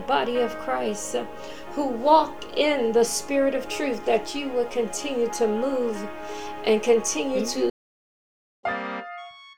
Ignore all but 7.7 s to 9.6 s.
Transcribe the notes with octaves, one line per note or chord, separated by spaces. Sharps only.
G3 A#3 C4 F5 D#6 A6
C#6